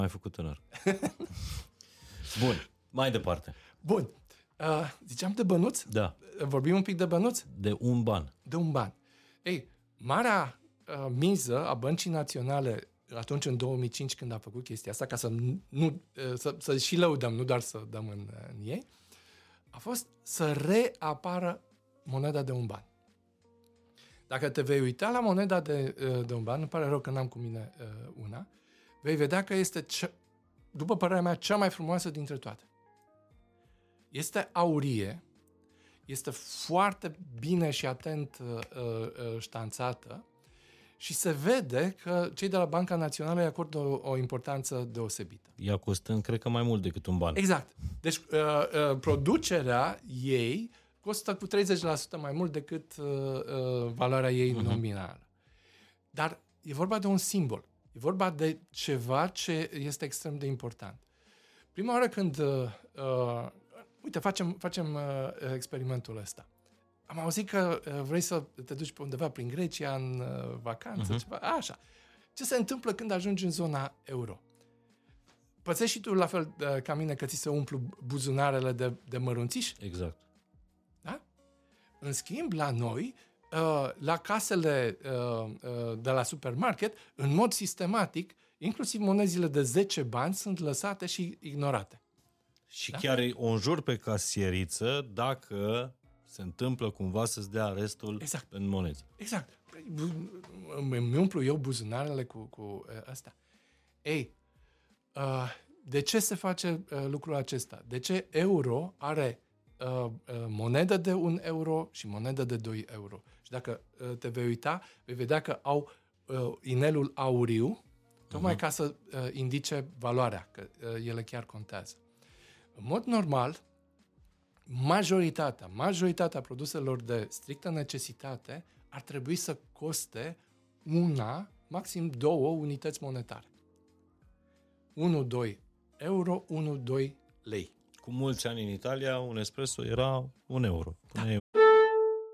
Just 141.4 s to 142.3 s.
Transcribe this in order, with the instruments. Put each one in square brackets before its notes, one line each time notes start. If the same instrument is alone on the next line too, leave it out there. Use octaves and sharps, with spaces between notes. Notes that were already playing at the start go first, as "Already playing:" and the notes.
[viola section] A4